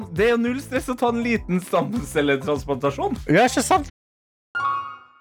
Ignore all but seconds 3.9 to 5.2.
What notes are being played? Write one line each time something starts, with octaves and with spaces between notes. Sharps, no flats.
C#6 D#6 F6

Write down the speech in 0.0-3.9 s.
det er jo null stress å ta en liten stamcelletransplantasjon. Ja, ikke sant?